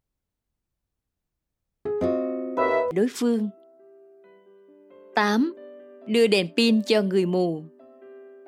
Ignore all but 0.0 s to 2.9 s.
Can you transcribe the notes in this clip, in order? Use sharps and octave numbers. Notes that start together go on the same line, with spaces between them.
G#4
C4 F4 F#4 D#5
D#2 B4 E5